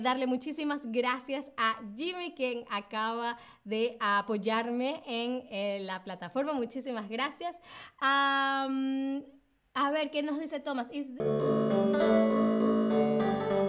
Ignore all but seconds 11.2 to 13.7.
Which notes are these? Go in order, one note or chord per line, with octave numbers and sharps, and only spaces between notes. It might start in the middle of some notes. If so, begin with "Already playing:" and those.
Already playing: D2 A3
A1
G3
D4
A2 E4
A1
A1
D3
G2 G4
A4
G3